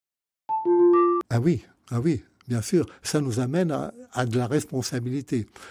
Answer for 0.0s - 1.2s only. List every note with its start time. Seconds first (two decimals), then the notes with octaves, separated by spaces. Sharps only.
0.49 A5
0.65 F4
0.79 F4
0.93 D6